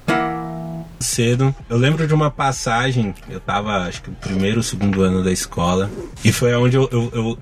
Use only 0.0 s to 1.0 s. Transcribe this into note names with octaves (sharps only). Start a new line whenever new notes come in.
E3 A#3 E4 F#5